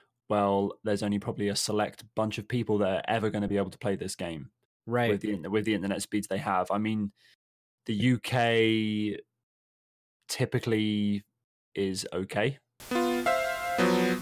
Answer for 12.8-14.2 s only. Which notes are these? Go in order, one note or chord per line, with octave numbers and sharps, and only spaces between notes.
B3 F4
C5 E5 F5
F3 F#3 B3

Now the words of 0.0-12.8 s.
"Well, there's only probably a select bunch of people that are ever going to be able to play this game right. with the with the internet speeds they have." I mean, the UK typically is okay